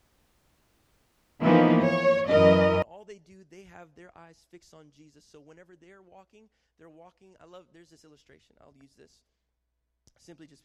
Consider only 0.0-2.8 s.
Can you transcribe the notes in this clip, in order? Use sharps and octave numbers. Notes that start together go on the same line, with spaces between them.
E3 F3 A#3 B3 D#4
C#5
F#2 E3 A#4 D#5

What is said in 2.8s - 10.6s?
all they do, they have their eyes fixed on Jesus. So, whenever they're walking, they're walking. I love, there's this illustration. I'll use this simply just